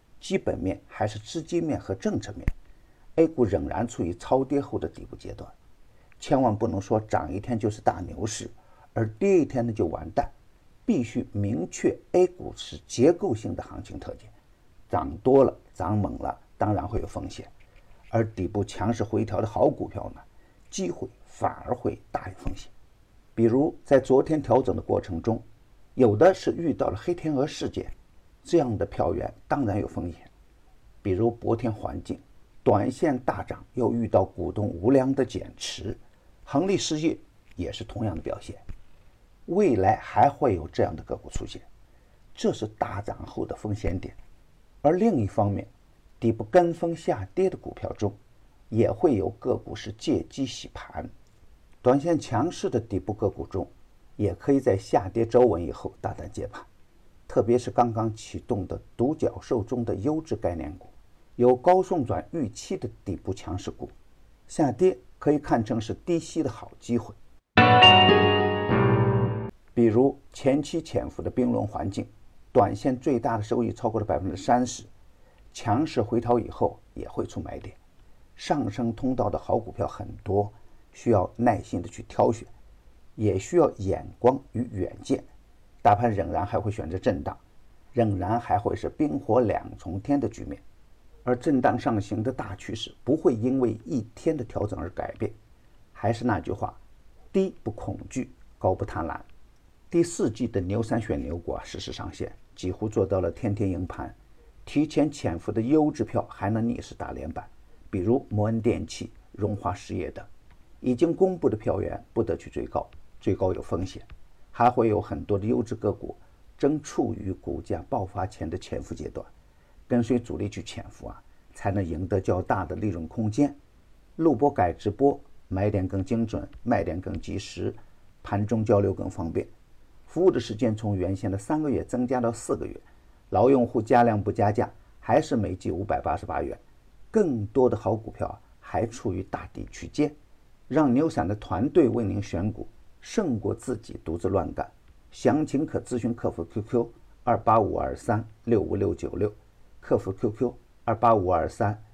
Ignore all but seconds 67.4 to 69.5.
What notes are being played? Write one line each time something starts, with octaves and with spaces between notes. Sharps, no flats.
A#2 D4 A4 B4 C#5 F#5
G2 F#4 D#5 A#5
G#4
B1 A2 G3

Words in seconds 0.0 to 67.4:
基本面，还是资金面和政策面，A 股仍然处于超跌后的底部阶段。千万不能说涨一天就是大牛市，而跌一天呢就完蛋。必须明确 A 股是结构性的行情特点。涨多了，涨猛了，当然会有风险；而底部强势回调的好股票呢，机会反而会大于风险。比如在昨天调整的过程中，有的是遇到了黑天鹅事件，这样的票源当然有风险。比如博天环境，短线大涨又遇到股东无良的减持，恒力实业也是同样的表现。未来还会有这样的个股出现，这是大涨后的风险点。而另一方面，底部跟风下跌的股票中，也会有个股是借机洗盘。短线强势的底部个股中，也可以在下跌周稳以后大胆接盘。特别是刚刚启动的独角兽中的优质概念股，有高送转预期的底部强势股，下跌可以看成是低吸的好机会。